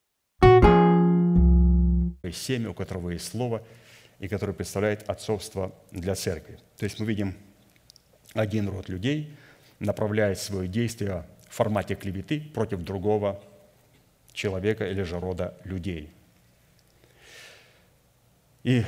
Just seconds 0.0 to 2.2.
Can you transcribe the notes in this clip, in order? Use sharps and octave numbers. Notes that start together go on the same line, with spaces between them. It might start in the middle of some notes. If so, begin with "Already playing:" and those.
A#2 A#3 F#4
F3 A#3 C#4 G#4
C2 F2